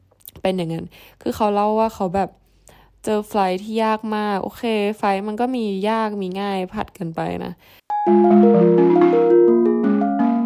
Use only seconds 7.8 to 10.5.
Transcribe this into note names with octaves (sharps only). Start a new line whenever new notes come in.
G#5
G#3 F4
F5
G#3
A#4
F3
F4
C#4 F4
D#4
F5
C#4 F4
A#4
F4
A#3
G#4
G#3 C#4
F5
A#3 C#4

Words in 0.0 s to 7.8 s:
เป็นอย่างนั้นคือเขาเล่าว่าเขาแบบเจอไฟที่ยากมาก โอเคไฟมันก็มียากมีง่ายผัดกันไปนะ